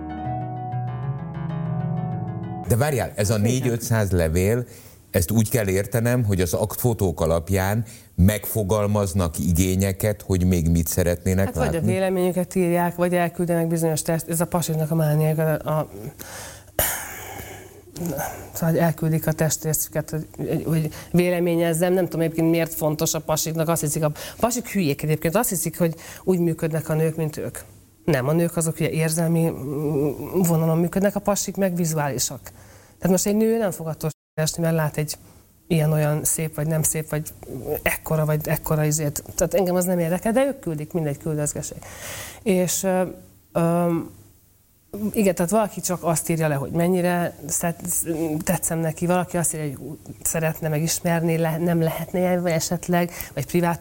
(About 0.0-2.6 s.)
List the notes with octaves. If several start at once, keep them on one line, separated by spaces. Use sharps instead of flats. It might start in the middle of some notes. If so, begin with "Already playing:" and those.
Already playing: D#2 F#3
A3 F#5
D#5
B2 E5
F#3
B3
B2
C#2
C#3
E3
C#2
C#2 D#5
B2
F#3
A3
A2
G#3
B3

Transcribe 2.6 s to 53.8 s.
De várjál, ez a 4-500 levél, ezt úgy kell értenem, hogy az aktfotók alapján megfogalmaznak igényeket, hogy még mit szeretnének Hát vagy a látni. véleményüket írják, vagy elküldenek bizonyos teszt. Ez a pasiknak a mániája, a, a Szóval elküldik a testrészüket, hogy, hogy véleményezzem. Nem tudom egyébként miért fontos a pasiknak. Azt hiszik, a pasik hülyék egyébként. Azt hiszik, hogy úgy működnek a nők, mint ők. Nem, a nők azok ugye érzelmi mm, vonalon működnek, a pasik meg vizuálisak. Tehát most egy nő nem fog attól esni, mert lát egy ilyen-olyan szép, vagy nem szép, vagy ekkora, vagy ekkora izét. Tehát engem az nem érdekel, de ők küldik, mindegy küldözgessék. És ö, ö, igen, tehát valaki csak azt írja le, hogy mennyire tetszem neki, valaki azt írja, hogy szeretne megismerni, le, nem lehetne vagy esetleg, vagy privát